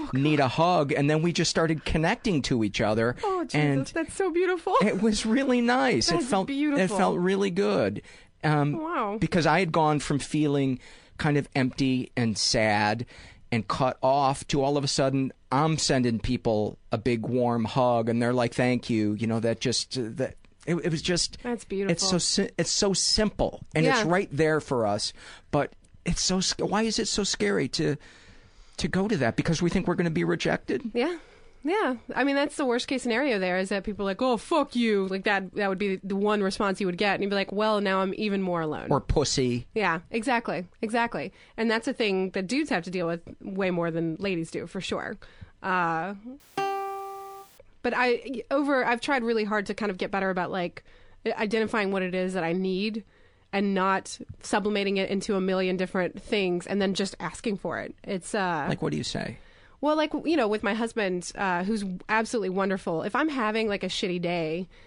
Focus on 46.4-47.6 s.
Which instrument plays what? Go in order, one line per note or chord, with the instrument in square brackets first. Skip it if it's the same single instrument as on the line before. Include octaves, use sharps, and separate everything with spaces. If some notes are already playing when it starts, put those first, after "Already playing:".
[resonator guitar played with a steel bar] G4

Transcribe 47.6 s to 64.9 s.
but I, over, I've tried really hard to kind of get better about like identifying what it is that I need and not sublimating it into a million different things and then just asking for it. It's, uh, Like what do you say? Well, like you know, with my husband, uh, who's absolutely wonderful. If I'm having like a shitty day,